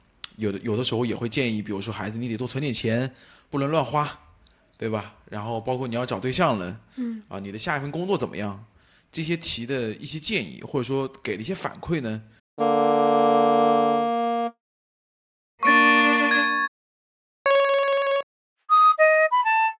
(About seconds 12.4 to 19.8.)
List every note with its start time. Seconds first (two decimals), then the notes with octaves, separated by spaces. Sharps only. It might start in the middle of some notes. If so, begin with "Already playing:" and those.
12.60 D3 A#3
15.63 A#3 D4 C#6 A6
16.31 G#6
17.46 C#5
18.70 D#6
18.98 D#5
19.31 B5
19.44 A5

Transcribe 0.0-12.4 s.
有的有的时候也会建议，比如说孩子你得多存点钱，不能乱花，对吧？然后包括你要找对象了，嗯，啊，你的下一份工作怎么样？这些提的一些建议或者说给的一些反馈呢，